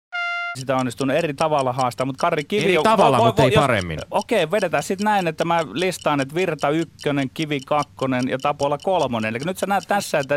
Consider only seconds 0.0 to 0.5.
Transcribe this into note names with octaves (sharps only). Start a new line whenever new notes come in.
F5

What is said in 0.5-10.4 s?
sitä onnistunut eri tavalla haastaa, mutta Karri Kivi... Eri on- tavalla, mutta ei jos- paremmin. Okei, vedetään sitten näin, että mä listaan, että Virta ykkönen, Kivi kakkonen ja Tapola kolmonen. Eli nyt sä näet tässä, että